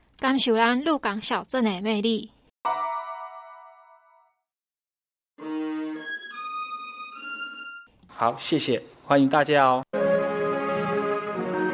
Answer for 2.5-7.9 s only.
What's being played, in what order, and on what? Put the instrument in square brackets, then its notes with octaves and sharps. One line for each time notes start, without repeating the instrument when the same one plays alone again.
[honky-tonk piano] E5 F#5 A#5 B5 D6
[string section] D#3
G#6
D#6
F6